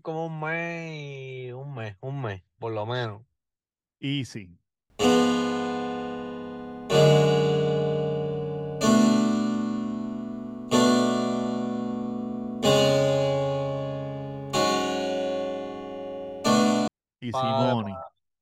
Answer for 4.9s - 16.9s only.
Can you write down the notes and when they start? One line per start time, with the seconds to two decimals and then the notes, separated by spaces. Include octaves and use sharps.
5.00 G#2 F3 B3
6.90 F#2 D3 G#3
8.81 B2 A3 D4
10.72 B2 A3 D4
12.63 F2 C#3 G#3 C#4
14.54 G#2 F#3 C#4
16.45 B2 A3 D4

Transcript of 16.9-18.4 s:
Easy para Money.